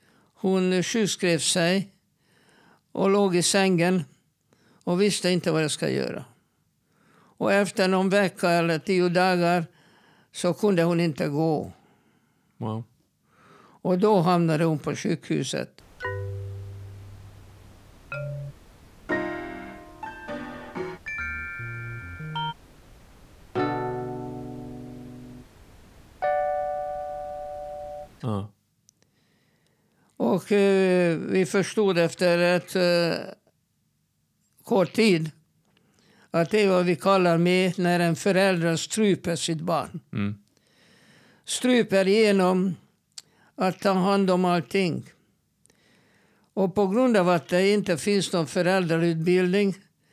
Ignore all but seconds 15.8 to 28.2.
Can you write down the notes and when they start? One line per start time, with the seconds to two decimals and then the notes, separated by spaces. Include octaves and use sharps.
16.00 G2 B4 F#6
18.12 C#3 D5
19.09 C2 D#4 F4 F6 A#6
20.03 A5 G6
20.28 D#2 B3 D4
20.75 F#2 E3 F#3
21.06 D1 A6 D7
21.18 D#2 F6 G6 C#7
21.59 A#2
22.02 F2
22.19 D#3
22.35 A#5 F6 G7
23.55 B2 D3 A4
26.22 D5 F#5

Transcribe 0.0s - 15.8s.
Hon sjukskrev sig och låg i sängen och visste inte vad jag ska göra. Och efter någon vecka eller tio dagar så kunde hon inte gå. Wow. Och då hamnade hon på sjukhuset.